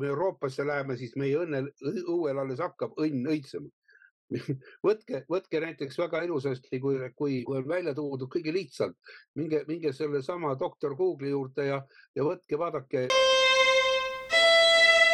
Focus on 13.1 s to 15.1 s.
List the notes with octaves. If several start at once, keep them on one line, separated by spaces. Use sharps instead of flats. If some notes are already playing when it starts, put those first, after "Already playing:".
Already playing: C5
E5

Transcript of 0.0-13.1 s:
me Euroopasse läheme, siis meie õnne, õuel alles hakkab õnn õitsema. Võtke, võtke näiteks väga ilusasti, kui, kui, kui on välja toodud kõige lihtsalt, minge, minge sellesama doktor Google'i juurde ja, ja võtke, vaadake,